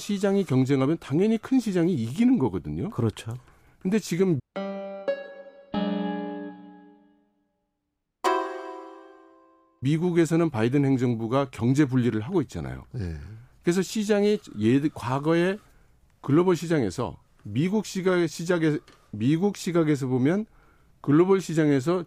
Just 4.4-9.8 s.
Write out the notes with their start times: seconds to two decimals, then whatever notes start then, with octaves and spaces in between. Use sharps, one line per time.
4.56 G3
5.08 C#5
5.74 F#3 G#3 D4 G#4
8.24 E4 F#4 G4 C5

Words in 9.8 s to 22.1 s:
미국에서는 바이든 행정부가 경제 분리를 하고 있잖아요. 네. 그래서 시장이 예 과거에 글로벌 시장에서 미국 시각 시작에 미국 시각에서 보면 글로벌 시장에서